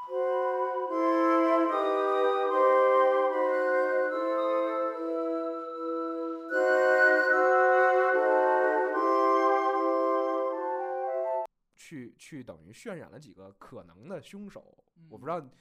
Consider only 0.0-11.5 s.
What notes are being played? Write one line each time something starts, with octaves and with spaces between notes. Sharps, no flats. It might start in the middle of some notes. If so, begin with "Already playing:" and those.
Already playing: B5
F#4 C5
E4 A4 C5 C6
D#4 G4 B4 D#6
D#6
D#4 G4 C5 C6
D#4 F#4 C5 B5
F#6
G6
F#6
E4 A4 C5 E6
D#6
E6
E4 B4
E4 B4
D#4 F#4 C5 F#6
F#4 C5 E6
D#4 F#4 A4 C5
E4 G4 C5 C6
E4 G4 C5 C6
F#4 C5 A5
G5
E5
A5